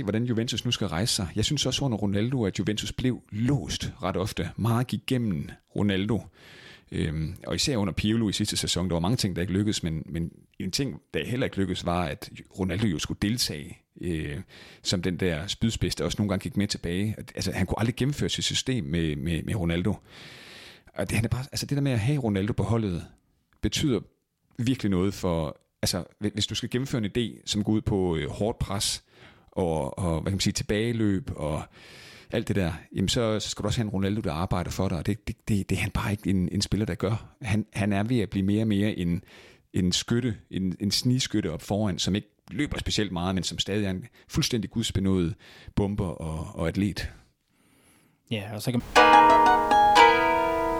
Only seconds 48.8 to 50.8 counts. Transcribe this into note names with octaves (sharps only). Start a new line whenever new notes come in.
A#3 D#4 G#4 B4 F#5
G#5
E5
F#5
G#5
B3 E4 A#4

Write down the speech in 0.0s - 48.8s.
hvordan Juventus nu skal rejse sig. Jeg synes også under Ronaldo, at Juventus blev låst ret ofte. Meget gik gennem Ronaldo. Øhm, og især under Pirlo i sidste sæson, der var mange ting, der ikke lykkedes, men, men en ting, der heller ikke lykkedes, var, at Ronaldo jo skulle deltage øh, som den der spydspids, der også nogle gange gik med tilbage. Altså, han kunne aldrig gennemføre sit system med, med, med Ronaldo. Og det, han er bare, altså, det der med at have Ronaldo på holdet, betyder virkelig noget for altså, hvis du skal gennemføre en idé, som går ud på øh, hårdt pres, og, og hvad kan man sige, tilbageløb, og alt det der, jamen så, så skal du også have en Ronaldo, der arbejder for dig, og det, det, det, det er han bare ikke en, en spiller, der gør. Han, han er ved at blive mere og mere en, en skytte, en, en sniskytte op foran, som ikke løber specielt meget, men som stadig er en fuldstændig gudsbenået bomber og, og atlet. Ja, og så kan